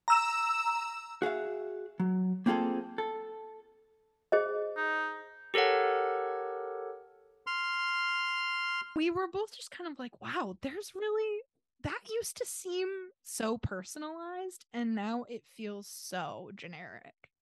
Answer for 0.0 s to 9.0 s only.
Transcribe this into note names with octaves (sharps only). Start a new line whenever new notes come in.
A#5 E6 E7
F#4 G#4 E5 F5
F#3
A#3 C4 F4 G#4 A4
A4
G#4 C5 D#5
D#4
G4 A4 A#4 C#5 F#5
C6 F6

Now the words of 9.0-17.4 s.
we were both just kind of like wow there's really that used to seem so personalized and now it feels so generic